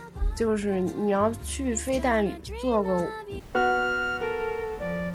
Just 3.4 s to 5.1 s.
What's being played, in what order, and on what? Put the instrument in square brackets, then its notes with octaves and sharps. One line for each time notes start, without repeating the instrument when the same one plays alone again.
[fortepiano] B3 F#4 [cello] F#5 [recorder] F6
[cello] A4 [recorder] A#4
[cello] F2 F3 [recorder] D5